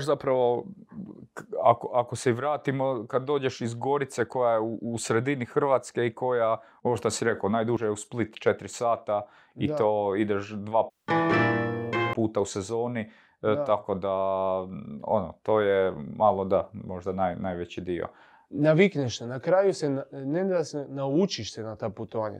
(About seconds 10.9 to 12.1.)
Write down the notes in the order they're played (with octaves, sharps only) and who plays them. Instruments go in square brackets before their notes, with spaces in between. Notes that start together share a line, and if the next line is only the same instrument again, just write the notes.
[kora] E3 D4
G2 A#2 D5 E5
A#2 C5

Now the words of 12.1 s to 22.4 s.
puta u sezoni, e, tako da, ono, to je malo da, možda naj, najveći dio. Navikneš se, na kraju se, ne da se naučiš se na ta putovanja.